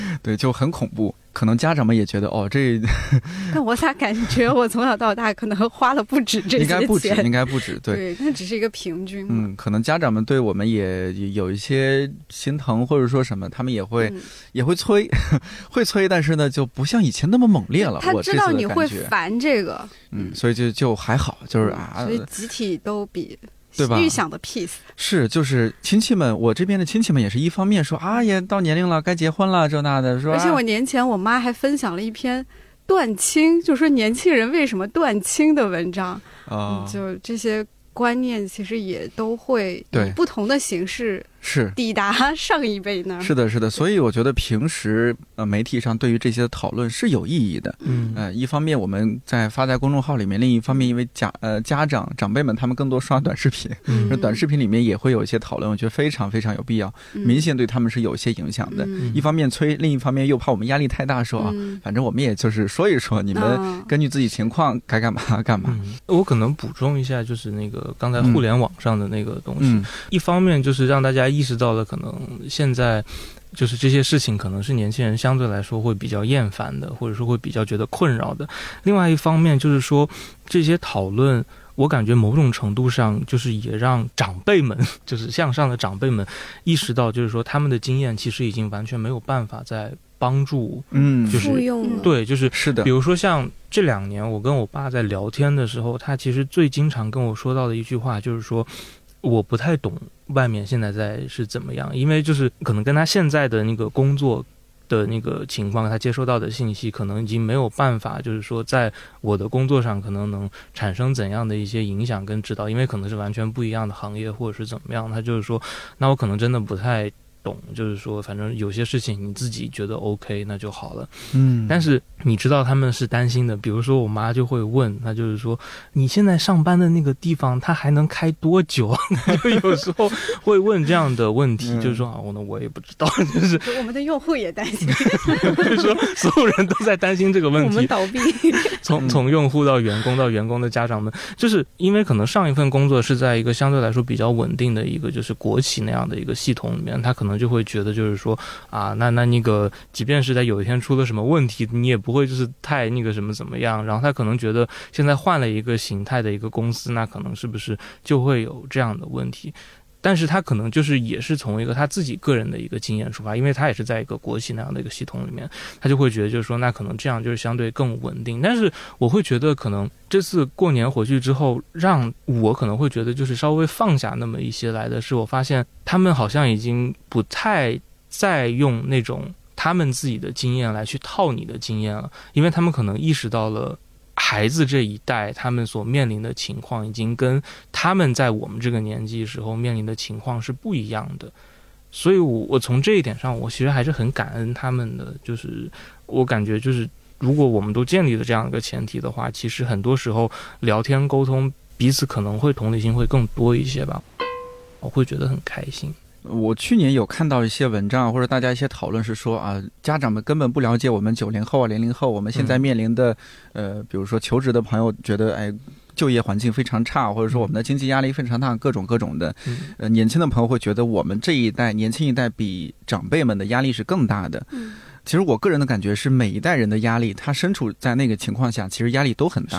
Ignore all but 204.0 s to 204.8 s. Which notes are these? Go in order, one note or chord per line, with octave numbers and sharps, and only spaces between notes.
B4 C6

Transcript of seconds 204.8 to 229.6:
我会觉得很开心。我去年有看到一些文章或者大家一些讨论，是说啊，家长们根本不了解我们九零后啊、零零后，我们现在面临的，呃，比如说求职的朋友觉得，哎，就业环境非常差，或者说我们的经济压力非常大，各种各种的。呃，年轻的朋友会觉得我们这一代年轻一代比长辈们的压力是更大的。其实我个人的感觉是，每一代人的压力，他身处在那个情况下，其实压力都很大。